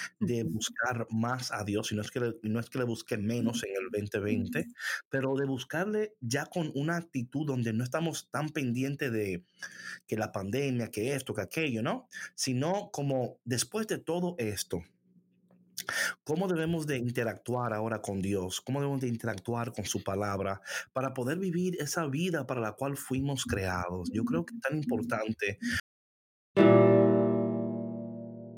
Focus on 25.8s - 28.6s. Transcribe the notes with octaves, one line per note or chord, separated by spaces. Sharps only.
A#2 E3 G3